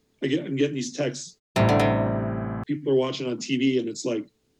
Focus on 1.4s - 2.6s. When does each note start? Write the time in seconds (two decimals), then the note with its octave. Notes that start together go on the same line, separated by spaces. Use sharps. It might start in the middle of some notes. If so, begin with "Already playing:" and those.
1.56 A1 A2 C3 G3
1.69 D3
1.80 C3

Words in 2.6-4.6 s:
People are watching on TV, and it's like